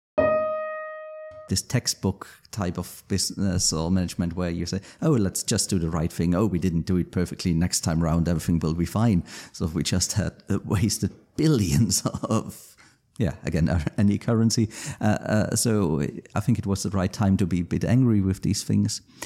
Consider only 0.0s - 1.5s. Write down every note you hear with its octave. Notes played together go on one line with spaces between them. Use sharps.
D#5